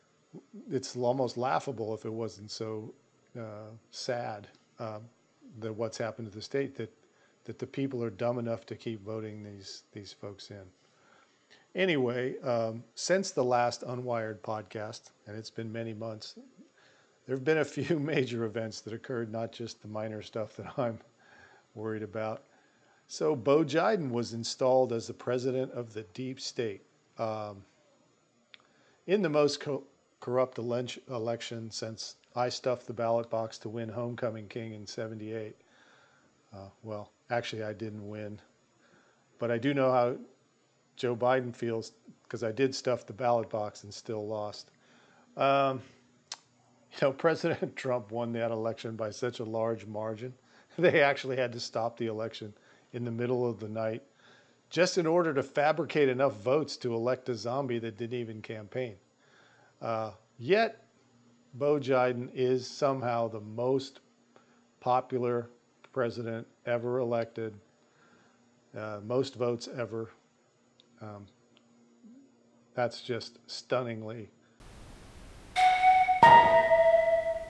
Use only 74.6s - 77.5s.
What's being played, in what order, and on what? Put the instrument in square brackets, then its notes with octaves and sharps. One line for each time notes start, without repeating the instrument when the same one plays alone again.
[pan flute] F#5
[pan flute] E5 [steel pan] A#5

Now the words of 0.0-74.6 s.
it's almost laughable if it wasn't so uh, sad uh, that what's happened to the state that, that the people are dumb enough to keep voting these, these folks in. Anyway, um, since the last Unwired podcast, and it's been many months, there have been a few major events that occurred, not just the minor stuff that I'm worried about. So, Bo Jiden was installed as the president of the deep state. Um, in the most co- corrupt ele- election since I stuffed the ballot box to win Homecoming King in 78. Uh, well, actually, I didn't win. But I do know how Joe Biden feels because I did stuff the ballot box and still lost. Um, you know, President Trump won that election by such a large margin. They actually had to stop the election in the middle of the night just in order to fabricate enough votes to elect a zombie that didn't even campaign. Uh, yet, Bo Biden is somehow the most popular president ever elected, uh, most votes ever. Um, that's just stunningly